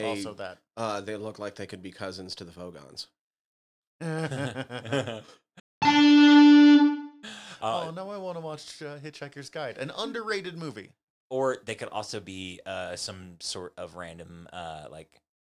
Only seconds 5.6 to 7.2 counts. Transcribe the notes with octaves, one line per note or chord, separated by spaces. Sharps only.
D4 A5